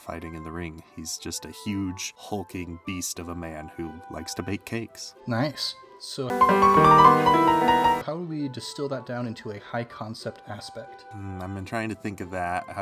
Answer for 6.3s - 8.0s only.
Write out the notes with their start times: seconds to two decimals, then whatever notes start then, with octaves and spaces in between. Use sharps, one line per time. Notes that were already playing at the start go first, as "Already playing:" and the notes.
Already playing: G3 B3
6.41 C6
6.49 G3
6.62 C#6
6.74 D#3 C#6
6.84 D6
6.91 A#5
6.98 B5
7.04 B3 C6
7.26 B5
7.34 E4
7.47 A#5
7.61 B3
7.68 A#5
7.84 A#5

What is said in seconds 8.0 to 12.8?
how do we distill that down into a high concept aspect? Mm, I've been trying to think of that, how